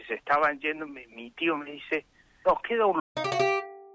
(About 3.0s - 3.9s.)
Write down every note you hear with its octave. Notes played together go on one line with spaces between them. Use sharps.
D#4
G4
F#4
G4